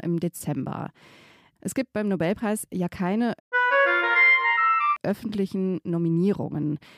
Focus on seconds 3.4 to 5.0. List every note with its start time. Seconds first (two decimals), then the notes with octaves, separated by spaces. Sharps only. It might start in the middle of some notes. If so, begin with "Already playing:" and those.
3.53 B4
3.71 C#5
3.86 F4
4.03 A#4
4.15 C6
4.44 A#5
4.57 E6
4.80 D6